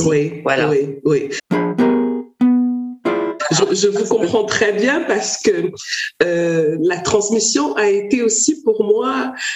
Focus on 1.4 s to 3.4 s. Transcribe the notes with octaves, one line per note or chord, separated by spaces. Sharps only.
F3 D4 G#4 B5
B3 G4 G#4 A#4
B3
E4 F4 G#4 D5